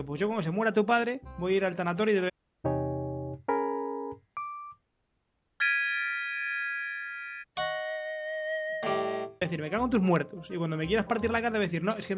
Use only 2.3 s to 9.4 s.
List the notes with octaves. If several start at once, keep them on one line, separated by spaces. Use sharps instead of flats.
E2 C3 D#4 G4 C#5 G#5
C#4 G#4 A#4 G#5 A#5 B5
D6
F6 G#6 A6 B6 D7 D#7
D#5 F#5 C#6
A2 G3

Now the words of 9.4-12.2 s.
a decir, me cago en tus muertos. Y cuando me quieras partir la cara te voy a decir, no, es que es